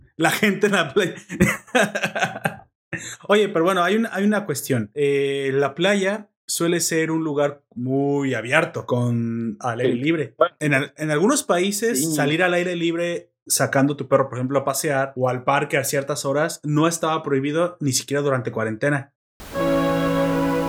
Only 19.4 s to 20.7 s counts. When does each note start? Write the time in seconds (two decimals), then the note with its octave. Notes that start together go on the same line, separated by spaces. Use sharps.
19.55 E3 C#4 C#5
20.31 B4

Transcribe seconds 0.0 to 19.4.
La gente en la playa. Oye, pero bueno, hay una, hay una cuestión. Eh, la playa suele ser un lugar muy abierto, con al aire libre. En, en, algunos países, salir al aire libre sacando tu perro, por ejemplo, a pasear o al parque a ciertas horas, no estaba prohibido ni siquiera durante cuarentena.